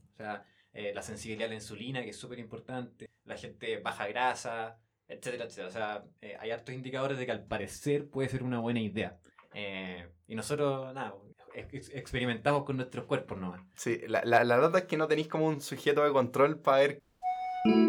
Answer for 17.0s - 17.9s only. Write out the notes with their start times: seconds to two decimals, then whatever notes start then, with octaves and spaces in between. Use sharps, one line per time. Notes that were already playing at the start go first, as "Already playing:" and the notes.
17.23 F#5
17.65 A3 E4 F#4